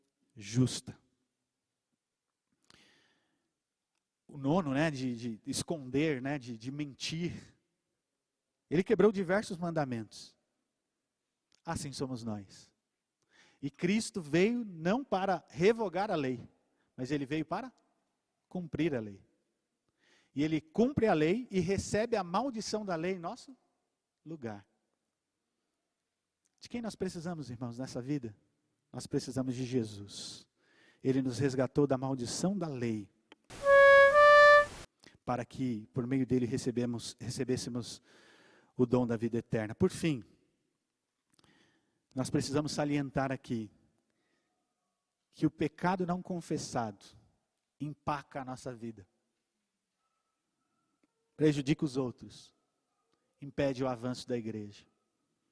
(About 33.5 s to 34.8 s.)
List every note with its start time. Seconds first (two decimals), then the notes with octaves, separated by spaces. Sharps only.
33.63 C#5
34.13 D5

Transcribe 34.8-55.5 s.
para que por meio dele recebemos, recebêssemos o dom da vida eterna. Por fim, nós precisamos salientar aqui que o pecado não confessado empaca a nossa vida, prejudica os outros, impede o avanço da igreja.